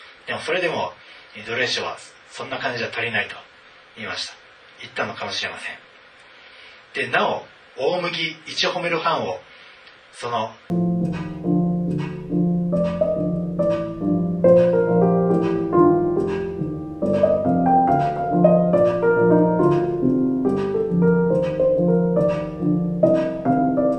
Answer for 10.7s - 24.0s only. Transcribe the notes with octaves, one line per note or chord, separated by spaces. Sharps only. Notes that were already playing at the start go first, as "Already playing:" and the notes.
Already playing: A2 F3
D#2
D3 F3
D2
D3 F3
F1 D5
D#5
D#2 D3 F3
A1 D5
G2 F3
A#1 C5
A#4
A#2 F3
G4
A1 G4
G2 D#3 F4
F1 G4
D#2 D#3
G1 D5
D5
D#5
F2 C3 F5
G5
D2 F5
F5
D3 F3
D#5
A#1 D5
A#4
A#2 F3
D#4
D2 F4
C3 D#3
G1 G4
A4
F2 D3 F3
A#4
D#2 C5
C5
D3 F3
A#4
D#2 D5
D3 F3
C2 D#5
C3 D#3 F5
D5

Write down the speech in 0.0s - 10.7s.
でもそれでも奴隷商はそんな金じゃ足りないと言いました。言ったのかもしれません。でなお 大麦1ホメル半を その